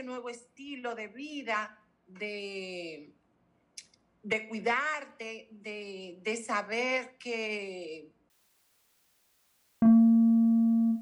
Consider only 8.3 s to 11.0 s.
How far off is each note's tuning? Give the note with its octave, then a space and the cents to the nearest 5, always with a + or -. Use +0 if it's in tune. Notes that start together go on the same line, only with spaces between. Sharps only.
A#3 -35